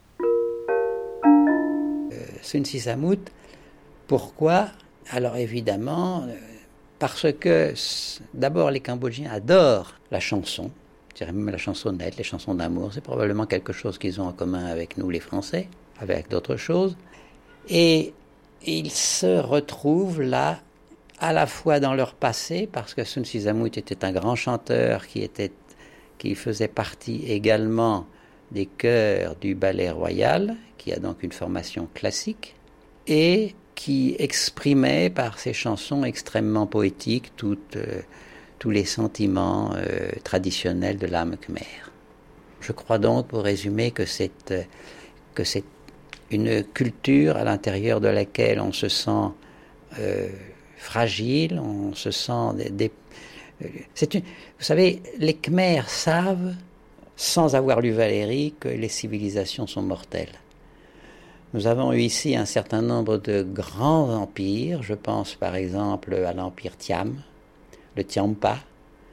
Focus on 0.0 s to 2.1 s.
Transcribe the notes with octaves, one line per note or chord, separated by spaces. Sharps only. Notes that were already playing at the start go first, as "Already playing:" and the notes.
F4 A#4
G4 A#4 C#5 F5 A5
D4 F5 A#5 E6
E4 F4 D#5